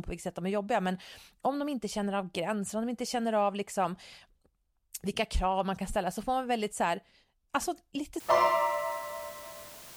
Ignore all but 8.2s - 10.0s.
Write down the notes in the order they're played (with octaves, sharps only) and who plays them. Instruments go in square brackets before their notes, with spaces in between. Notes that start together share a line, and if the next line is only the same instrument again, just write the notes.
[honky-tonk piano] D5 E5 A#5 C6 D6